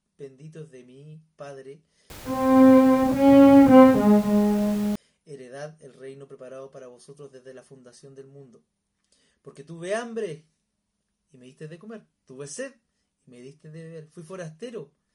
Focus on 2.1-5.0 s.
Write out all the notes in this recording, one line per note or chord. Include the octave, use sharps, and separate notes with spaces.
C4
C#4
C4
G#3
G#3